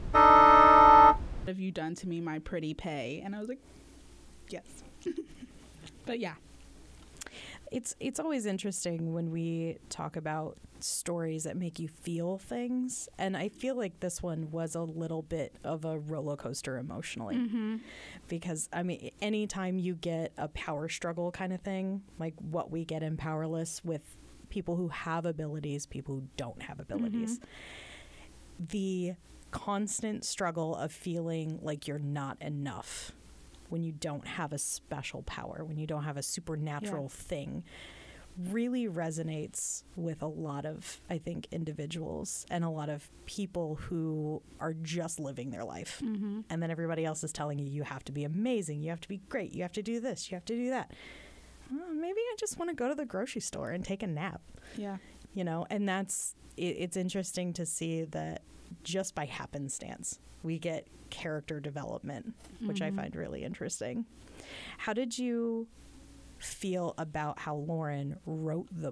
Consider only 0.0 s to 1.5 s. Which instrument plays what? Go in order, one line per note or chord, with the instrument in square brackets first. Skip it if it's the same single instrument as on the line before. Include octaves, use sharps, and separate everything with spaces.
[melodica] D4 D#4 A4 D#5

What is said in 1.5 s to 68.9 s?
have you done to me, my pretty Pae?" And I was like, "Yes." but yeah, It's it's always interesting when we talk about stories that make you feel things, and I feel like this one was a little bit of a roller coaster emotionally. Mm-hmm. Because I mean, anytime you get a power struggle kind of thing, like what we get in Powerless with people who have abilities, people who don't have abilities, mm-hmm. the constant struggle of feeling like you're not enough when you don't have a special power, when you don't have a supernatural Yeah. thing, really resonates with a lot of, I think, individuals and a lot of people who are just living their life. And then everybody else is telling you, you have to be amazing, you have to be great, you have to do this, you have to do that. Uh, maybe I just want to go to the grocery store and take a nap yeah, you know and that's it, it's interesting to see that just by happenstance we get character development which i find really interesting. How did you feel about how lauren wrote the